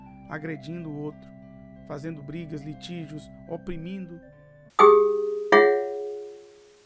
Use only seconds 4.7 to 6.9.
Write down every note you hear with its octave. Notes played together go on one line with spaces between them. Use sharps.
G4 G#4 G5 D#6
F4 G#4 C#5 E5 F#5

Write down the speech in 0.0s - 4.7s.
agredindo o outro, fazendo brigas, litígios, oprimindo